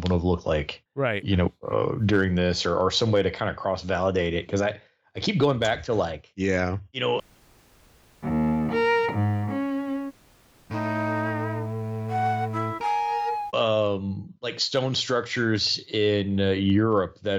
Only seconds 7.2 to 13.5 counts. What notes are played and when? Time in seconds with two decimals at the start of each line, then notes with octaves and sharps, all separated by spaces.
8.23 D#2
8.72 A#4
9.12 G#2
9.51 C#4
10.71 A2 D#4
12.10 F#5
12.53 E4
12.81 A#4 G#5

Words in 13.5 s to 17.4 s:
um, like stone structures in uh, Europe that